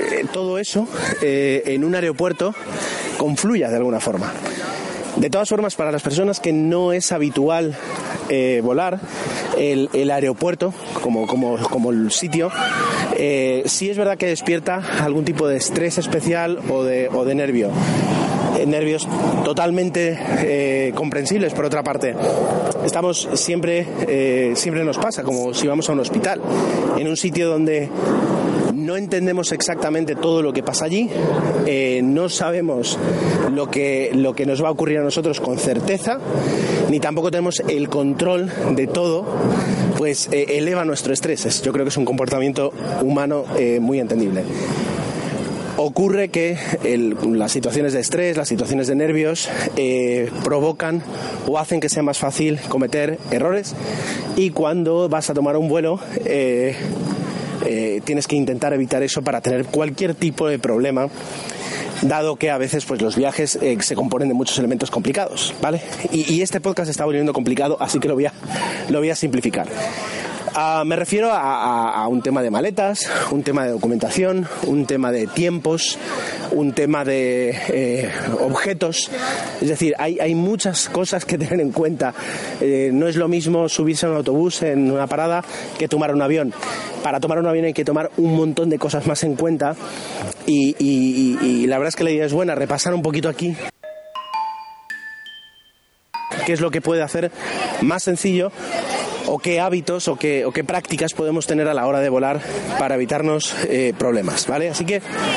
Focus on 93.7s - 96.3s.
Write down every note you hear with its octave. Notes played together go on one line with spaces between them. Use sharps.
D#5
C6
A5
A6
G7
A#5